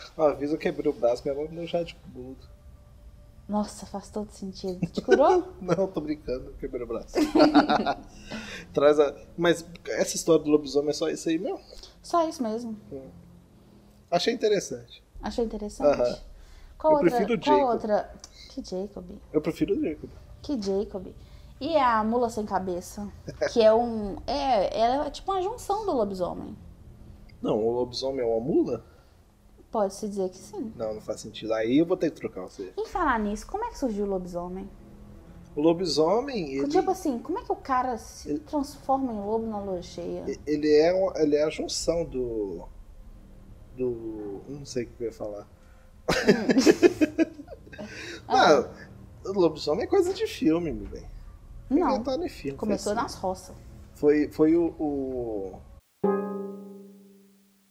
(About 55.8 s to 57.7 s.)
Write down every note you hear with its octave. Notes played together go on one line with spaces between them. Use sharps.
G3 G4 G#4 C5